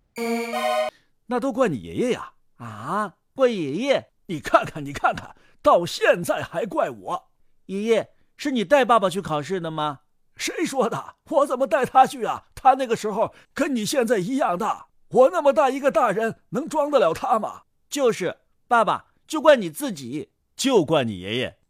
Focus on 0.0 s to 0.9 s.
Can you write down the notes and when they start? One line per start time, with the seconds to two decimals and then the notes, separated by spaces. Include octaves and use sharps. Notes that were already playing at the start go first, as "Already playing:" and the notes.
0.16 A#3 C#7 D7
0.53 D#5 F#5 C6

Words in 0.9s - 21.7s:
那都怪你爷爷呀！啊，怪爷爷？你看看，你看看到现在还怪我。爷爷，是你带爸爸去考试的吗？谁说的？我怎么带他去啊？他那个时候跟你现在一样大，我那么大一个大人，能装得了他吗？就是，爸爸，就怪你自己，就怪你爷爷。